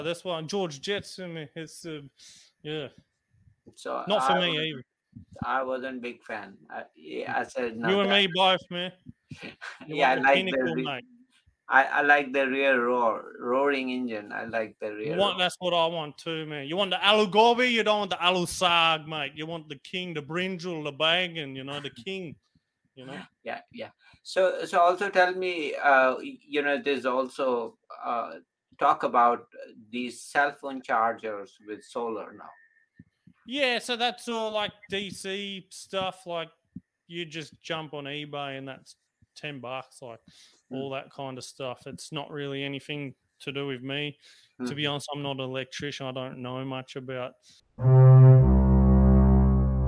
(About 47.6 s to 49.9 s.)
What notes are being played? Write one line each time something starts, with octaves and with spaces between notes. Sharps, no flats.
C3
C2